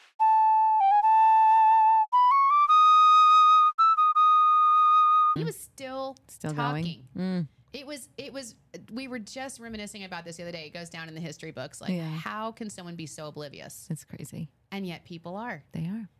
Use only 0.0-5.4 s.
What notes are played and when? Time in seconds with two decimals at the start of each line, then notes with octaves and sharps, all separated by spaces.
0.20 A5
0.80 G5
0.91 G#5
1.03 A5
2.13 B5
2.31 C#6
2.50 D6
2.68 D#6
3.79 E6
3.97 D#6
4.15 D#6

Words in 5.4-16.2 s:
he was still Mm-hmm. Still going? talking. It was it was we were just reminiscing about this the other day. It goes down in the history books like Yeah. how can someone be so oblivious? It's crazy. And yet people are. They are.